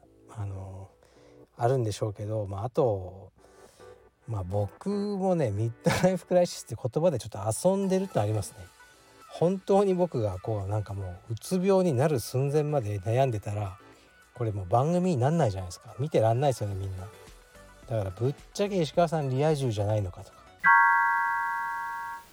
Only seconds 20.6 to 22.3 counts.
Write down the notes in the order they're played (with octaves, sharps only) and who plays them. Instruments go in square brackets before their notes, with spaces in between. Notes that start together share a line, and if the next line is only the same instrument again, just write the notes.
[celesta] A#5 C#6 F6 G6 G#6 B6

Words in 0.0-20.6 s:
あのあるんでしょうけど、まあ、あとまあ僕もねミッドライフクライシスって言葉でちょっと遊んでるってありますね。本当に僕がこうなんかもううつ病になる寸前まで悩んでたらこれもう番組になんないじゃないですか。見てらんないですよねみんな。だからぶっちゃけ石川さんリア充じゃないのかとか。